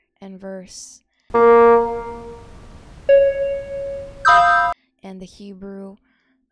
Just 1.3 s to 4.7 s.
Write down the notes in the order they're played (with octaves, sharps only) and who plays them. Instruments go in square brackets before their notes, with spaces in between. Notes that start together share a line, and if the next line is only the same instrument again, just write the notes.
[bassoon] A#3
[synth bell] C#5
F5 B5 D#6 E6 G6